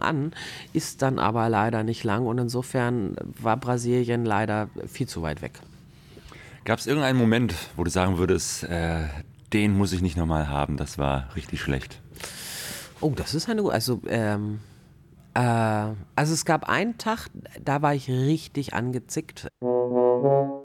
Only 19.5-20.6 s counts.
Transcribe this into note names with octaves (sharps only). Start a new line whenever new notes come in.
B2
B2
C#3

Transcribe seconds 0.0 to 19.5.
an, ist dann aber leider nicht lang und insofern war Brasilien leider viel zu weit weg. Gab es irgendeinen Moment, wo du sagen würdest, äh, den muss ich nicht nochmal haben, das war richtig schlecht? Oh, das ist eine, also ähm, äh, also es gab einen Tag, da war ich richtig angezickt,